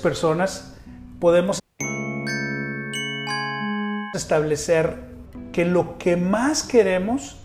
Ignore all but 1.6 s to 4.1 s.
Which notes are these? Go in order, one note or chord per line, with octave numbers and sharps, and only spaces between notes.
C#2 C#3 A3 C#7
G6 A6 C#7
C#7 F#7
G#5 C6 G#6
G#3